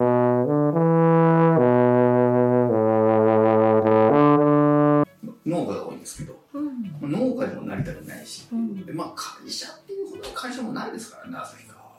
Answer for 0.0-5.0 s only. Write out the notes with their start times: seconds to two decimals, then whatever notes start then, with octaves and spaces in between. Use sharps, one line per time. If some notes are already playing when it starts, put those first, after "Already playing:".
Already playing: B2
0.46 D3
0.74 E3
1.58 B2
2.70 A2
3.83 A2
4.11 D3
4.38 D3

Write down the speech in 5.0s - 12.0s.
農家が多いんですけどうん。農家にもなりたくないし、うん。でまあ会社っていうほどの会社もないですからね旭川は。